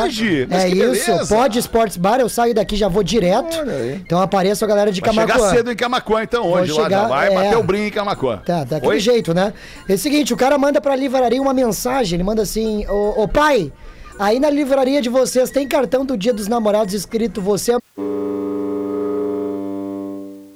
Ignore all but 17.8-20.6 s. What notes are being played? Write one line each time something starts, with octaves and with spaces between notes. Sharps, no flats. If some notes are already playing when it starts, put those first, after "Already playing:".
G2 G#4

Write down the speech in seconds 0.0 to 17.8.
hoje? É isso. Pode Sports Bar, eu saio daqui já vou direto. Então apareço a galera de Vai chegar Camacuã. cedo em Camacuã, então, Vou hoje lá. Já chegar, vai é. bater o brinco em Camacuã. Tá, daquele Oi? jeito, né? É o seguinte, o cara manda pra livraria uma mensagem, ele manda assim, ô, ô pai, aí na livraria de vocês tem cartão do dia dos namorados escrito Você é o